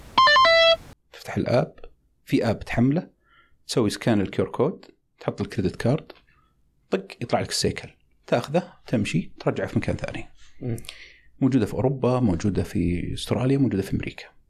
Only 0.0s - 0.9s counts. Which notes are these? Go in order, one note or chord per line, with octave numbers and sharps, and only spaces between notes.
C6
D5
C6
E5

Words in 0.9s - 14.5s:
تفتح ال app في app تحمله تسوي scan ال QR code تحط ال credit card طق يطلع لك السيكل تاخذه تمشي ترجعه في مكان ثاني. موجودة في أوروبا موجودة في أستراليا موجودة في أمريكا.